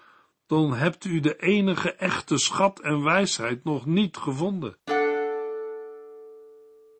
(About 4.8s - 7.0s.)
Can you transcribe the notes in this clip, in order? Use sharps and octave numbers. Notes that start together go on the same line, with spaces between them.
D4 A4 F#5